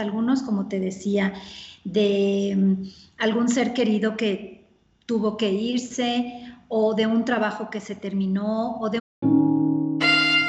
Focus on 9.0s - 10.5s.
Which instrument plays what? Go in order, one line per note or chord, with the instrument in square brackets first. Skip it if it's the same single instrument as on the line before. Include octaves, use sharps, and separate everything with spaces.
[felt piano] D#3 C#4
[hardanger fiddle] F5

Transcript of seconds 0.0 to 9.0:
algunos, como te decía, de mm, algún ser querido que tuvo que irse o de un trabajo que se terminó o de